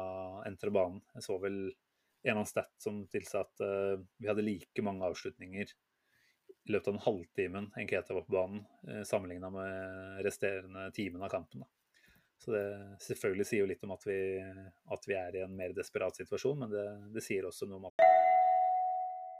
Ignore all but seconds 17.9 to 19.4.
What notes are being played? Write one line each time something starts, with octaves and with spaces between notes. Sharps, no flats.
E5 F#5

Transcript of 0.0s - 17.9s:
entrer banen. Jeg så vel en eller annen stat som tilsa at uh, vi hadde like mange avslutninger i løpet av den halvtimen Nketia var på banen, uh, sammenligna med resterende timen av kampen. Da. Så det selvfølgelig sier jo litt om at vi, at vi er i en mer desperat situasjon, men det, det sier også noe om